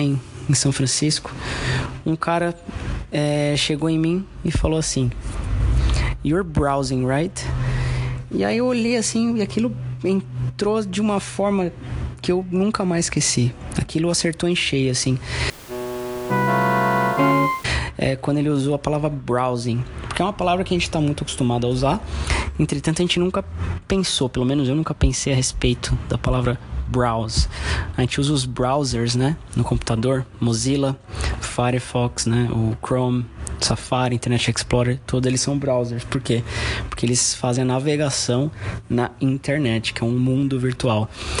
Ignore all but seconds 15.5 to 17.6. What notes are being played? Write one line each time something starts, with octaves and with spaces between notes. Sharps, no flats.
B2
C2 B4
F#3 A3 F4
D2 C#4 C6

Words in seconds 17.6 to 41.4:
é, quando ele usou a palavra browsing, porque é uma palavra que a gente está muito acostumado a usar. Entretanto, a gente nunca pensou, pelo menos eu nunca pensei a respeito da palavra browse. A gente usa os browsers, né, no computador, Mozilla, Firefox, né, o Chrome, Safari, Internet Explorer, todos eles são browsers. Por quê? Porque eles fazem a navegação na internet, que é um mundo virtual.